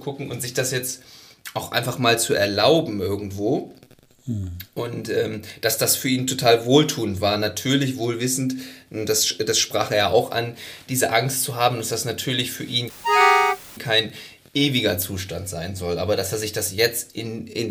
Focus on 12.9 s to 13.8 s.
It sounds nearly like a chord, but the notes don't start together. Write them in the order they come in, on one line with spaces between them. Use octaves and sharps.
A#5 G#4 G#5 F#5 G4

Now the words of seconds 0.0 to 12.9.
gucken und sich das jetzt auch einfach mal zu erlauben irgendwo. Und ähm, dass das für ihn total wohltuend war, natürlich wohlwissend, das, das sprach er ja auch an, diese Angst zu haben, dass das natürlich für ihn